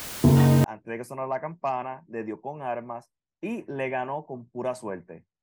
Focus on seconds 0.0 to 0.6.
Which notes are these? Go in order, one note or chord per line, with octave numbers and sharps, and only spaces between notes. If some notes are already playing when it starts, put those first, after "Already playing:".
F#1 D#4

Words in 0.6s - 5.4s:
antes de que sonara la campana, le dio con armas y le ganó con pura suerte.